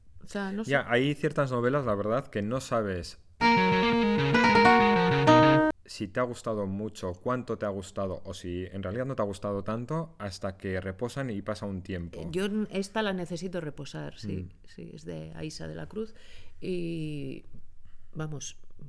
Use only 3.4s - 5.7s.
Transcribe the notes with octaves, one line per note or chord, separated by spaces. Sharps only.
A#3 A#4
F#3
F#3
A#3
A#3
G#3
C#3
A#3 B4
A#4
G#3
A#4
A#3 F#4
G#3
F3
C#3
B2 D#4
C#3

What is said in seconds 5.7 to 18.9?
si te ha gustado mucho, cuánto te ha gustado o si en realidad no te ha gustado tanto hasta que reposan y pasa un tiempo. Yo esta la necesito reposar, sí, Mm. sí, es de Aisa de la Cruz y vamos,